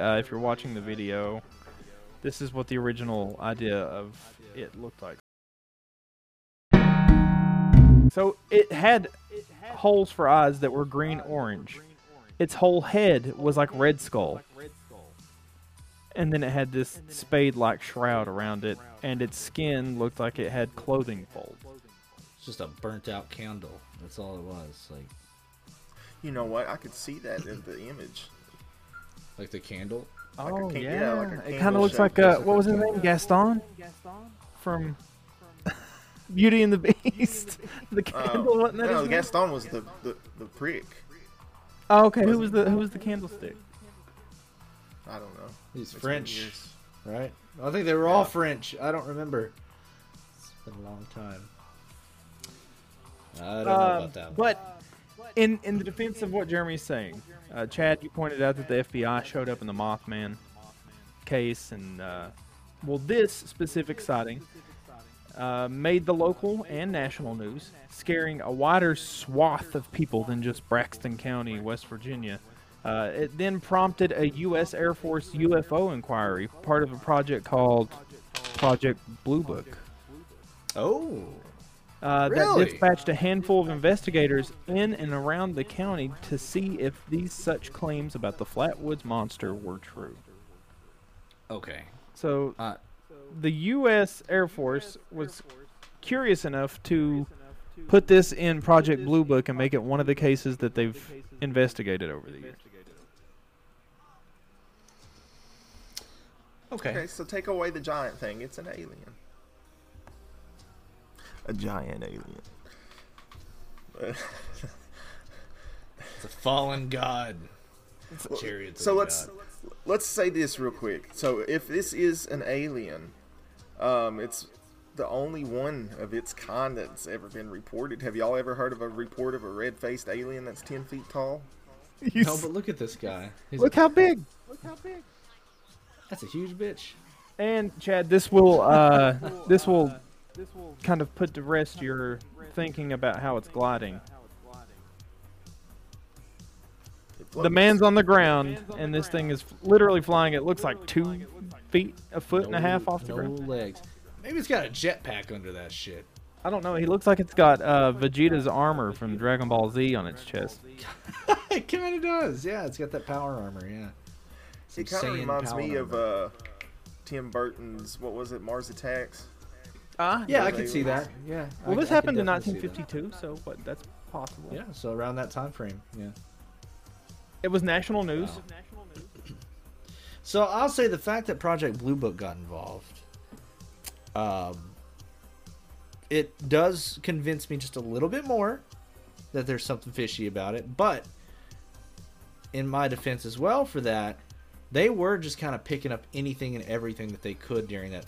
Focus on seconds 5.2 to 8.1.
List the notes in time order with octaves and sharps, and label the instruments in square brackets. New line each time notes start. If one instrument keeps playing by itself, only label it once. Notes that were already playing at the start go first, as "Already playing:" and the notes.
[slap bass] D#3 F#3
[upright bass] D#4
B1 C3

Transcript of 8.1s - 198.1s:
So it had holes for eyes that were green orange. Its whole head was like Red Skull. And then it had this spade like shroud around it, and its skin looked like it had clothing folds. It's just a burnt out candle. That's all it was. Like You know what? I could see that in the image. like the candle. Like oh can- yeah, yeah, like a it kind of looks like or uh, what was his name? Gaston from Beauty and the Beast. the candle wasn't that Oh, no, his name? Gaston was the, the, the prick. Oh, okay. Who was the who was the candlestick? I don't know. He's It's French, right? I think they were all French. I don't remember. It's been a long time. I don't know Um, about that. one. but in in the defense of what Jeremy's saying, uh, Chad, you pointed out that the FBI showed up in the Mothman case, and uh, well, this specific sighting uh, made the local and national news, scaring a wider swath of people than just Braxton County, West Virginia. Uh, it then prompted a U.S. Air Force UFO inquiry, part of a project called Project Blue Book. oh, Uh, Really? That dispatched a handful of investigators in and around the county to see if these such claims about the Flatwoods monster were true. okay. So Uh, the U.S. Air Force was curious enough to put this in Project Blue Book and make it one of the cases that they've investigated over the years. okay. Okay, so take away the giant thing. It's an alien. A giant alien. It's a fallen god. Chariots so of let's God. let's say this real quick. So if this is an alien, um, it's the only one of its kind that's ever been reported. Have y'all ever heard of a report of a red-faced alien that's ten feet tall? No, but look at this guy. He's Look how big! that's a huge bitch. And Chad, this will uh, this will kind of put to rest your thinking about how it's gliding. The man's on the ground, and this thing is literally flying. It looks like two feet, a foot and a half off the no ground. legs. Maybe it's got a jetpack under that shit. I don't know. He looks like it's got uh, Vegeta's armor from Dragon Ball Z on its chest. it kind of does. Yeah, it's got that power armor. Yeah. Some It kind of reminds power me of uh, Tim Burton's what was it, Mars Attacks? Ah, Yeah, I they can see that. Yeah. Well, I- this I happened in definitely see that. 1952, so what? That's possible. Yeah, so around that time frame. Yeah. It was national news. Wow. So I'll say the fact that Project Blue Book got involved, um, it does convince me just a little bit more that there's something fishy about it. But in my defense as well for that, they were just kind of picking up anything and everything that they could during that